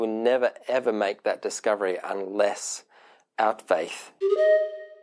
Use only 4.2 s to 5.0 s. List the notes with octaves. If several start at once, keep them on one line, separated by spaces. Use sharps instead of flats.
G4
G#4
D#5